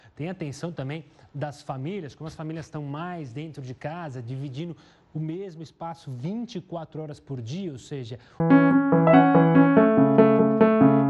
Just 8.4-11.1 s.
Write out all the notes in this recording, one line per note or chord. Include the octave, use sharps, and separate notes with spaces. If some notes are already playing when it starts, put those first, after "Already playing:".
Already playing: E3
C#4
C#4
E3
E5
C#4 F#5
E3
C#4
A3
C#3
A3
A3
A3
C#3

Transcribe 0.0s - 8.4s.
Tem atenção também das famílias, como as famílias estão mais dentro de casa, dividindo o mesmo espaço 24 horas por dia, ou seja,